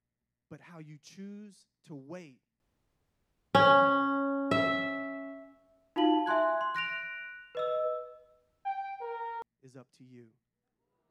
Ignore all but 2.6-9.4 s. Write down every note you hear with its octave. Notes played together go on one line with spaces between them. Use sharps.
C#4
E5
D#4 F4 F#4 F5 A5 F#7
E5 G#5 C6 F#6 G#6
C6
F#6 A#6 D7 F7
B4 D#5 E6
G5
A#4